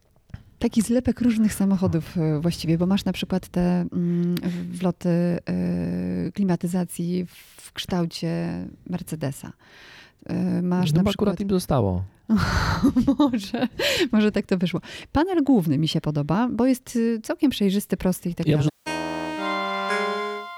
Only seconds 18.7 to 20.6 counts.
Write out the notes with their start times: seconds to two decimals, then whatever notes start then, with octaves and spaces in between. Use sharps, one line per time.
18.86 E2 D#4
19.38 G3 F5 C6
19.90 G#3